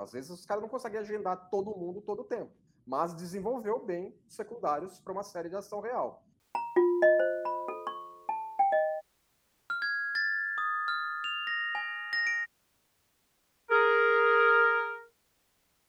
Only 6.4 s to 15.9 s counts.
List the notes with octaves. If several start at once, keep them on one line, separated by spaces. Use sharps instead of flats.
A#5
F4
D#5
C5
B5
A4
C#6
A5
G5
D#5
F6
G#6
A6
D#6
F6
F7
A#6
G#5
A#6
D7
G#4 A#4